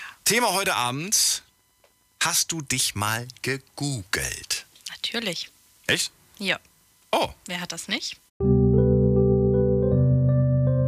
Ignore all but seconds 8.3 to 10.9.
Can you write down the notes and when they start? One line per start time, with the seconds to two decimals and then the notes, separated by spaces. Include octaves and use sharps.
8.40 D2 C3 G3 B3 G4
8.73 A4
8.78 B4
9.16 G4
9.54 B4
9.83 C5
9.91 E2 C3 F#3 B3 D5
10.29 D5
10.67 C5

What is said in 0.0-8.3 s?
Thema heute Abend. Hast du dich mal gegoogelt? Natürlich. Echt? Ja. Oh, Wer hat das nicht?